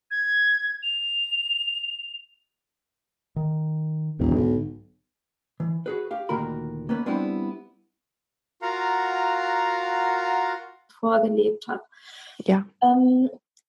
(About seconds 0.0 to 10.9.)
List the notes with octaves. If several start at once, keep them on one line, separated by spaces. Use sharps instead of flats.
G#6
F7
D#3
E1 A1 D#2 F#3
B1 G#2 D3
E3
F#4 G#4 B4
G4 F5
D2 A#2 D#3 F#4 A#4 B5
A#3 B3 C#4 B4
G3 B3 C4 D4 E4 G4
F4 F#4 A#4 F5 F#5 A#5